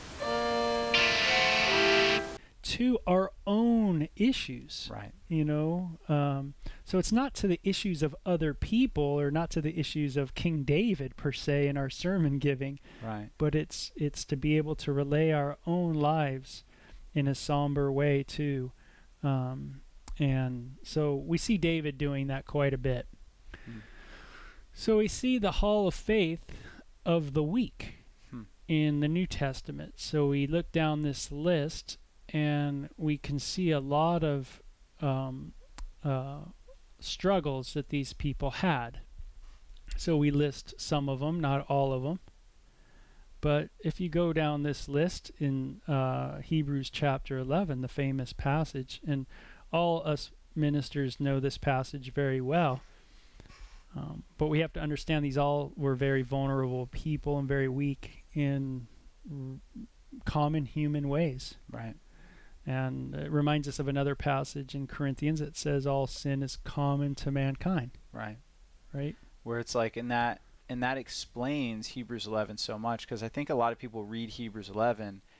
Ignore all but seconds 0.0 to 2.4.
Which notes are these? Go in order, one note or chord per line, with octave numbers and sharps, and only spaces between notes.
A#3 D5
A3 F4
C5 F#5
E4 G4